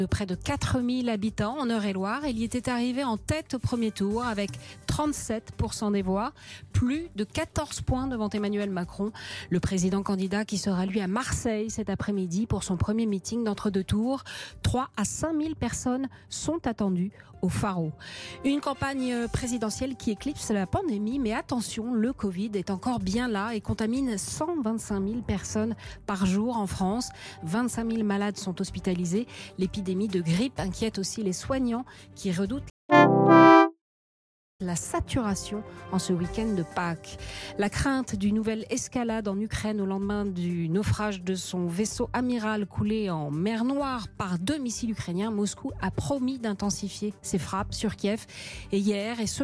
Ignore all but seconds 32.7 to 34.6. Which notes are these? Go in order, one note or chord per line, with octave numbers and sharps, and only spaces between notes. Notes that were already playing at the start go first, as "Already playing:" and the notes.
C3 E3 G3 D4 F4
E4 G4